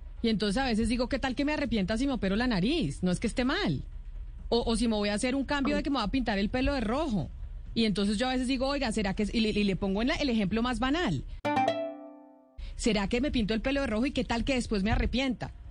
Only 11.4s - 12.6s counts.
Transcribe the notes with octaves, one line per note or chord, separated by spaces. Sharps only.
D4
C4
E5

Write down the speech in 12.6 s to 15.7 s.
¿Será que me pinto el pelo de rojo y qué tal que después me arrepienta?